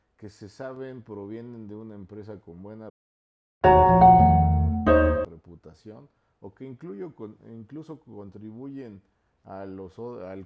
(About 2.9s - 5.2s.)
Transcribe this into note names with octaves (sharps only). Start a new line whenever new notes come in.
E1 D#2 A2 F#4 C#5 A#5
D1 A#1 F3
F#5
E2 D#3 A3
D#2 D#4 C5 C#5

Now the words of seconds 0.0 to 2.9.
que se saben provienen de una empresa con buena